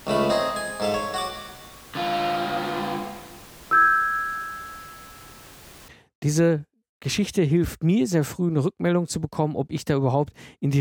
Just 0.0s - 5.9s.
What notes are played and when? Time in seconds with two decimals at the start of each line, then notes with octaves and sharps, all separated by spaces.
0.07 C#2 C#3 A3 B5
0.30 C4 D#4 G#4
0.56 G#5
0.80 G#2 A4 F5
0.94 C#5
1.14 F#4 F#5 D6
1.95 D3 F4
3.71 E6 G6 G#6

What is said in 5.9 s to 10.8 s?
Diese Geschichte hilft mir sehr früh eine Rückmeldung zu bekommen, ob ich da überhaupt in die